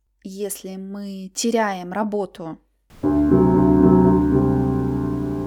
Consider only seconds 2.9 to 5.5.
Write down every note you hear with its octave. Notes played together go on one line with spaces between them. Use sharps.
D2
C3 F#3
D2
C3 F#3
D2
C3 G3